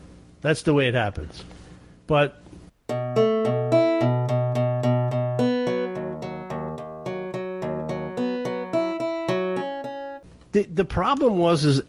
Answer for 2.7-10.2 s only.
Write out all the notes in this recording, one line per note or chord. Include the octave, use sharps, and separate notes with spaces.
B2
A3
B2
E4
B2
B2
B2
B2
B2
B3
F#3
D#2
F#3
D#2
D#2
F#3
F#3
D#2
F#3
B3
F#3
E4
E4
F#3
C#4
C#4